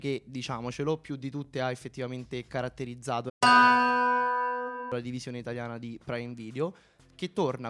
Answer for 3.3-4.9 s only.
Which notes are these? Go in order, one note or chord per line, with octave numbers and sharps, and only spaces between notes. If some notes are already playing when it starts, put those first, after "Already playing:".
B3 B5 G6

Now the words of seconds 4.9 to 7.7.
la divisione italiana di Prime Video che torna